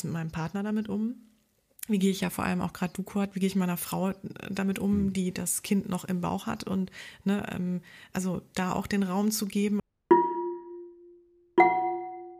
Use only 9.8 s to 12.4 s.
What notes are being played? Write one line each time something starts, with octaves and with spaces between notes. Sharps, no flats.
F4
F4 F#5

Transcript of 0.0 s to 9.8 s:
mit meinem Partner damit um wie gehe ich ja vor allem auch gerade du, Kurt, wie gehe ich meiner Frau damit um, mhm. die das Kind noch im Bauch hat und ne, ähm, also da auch den Raum zu geben.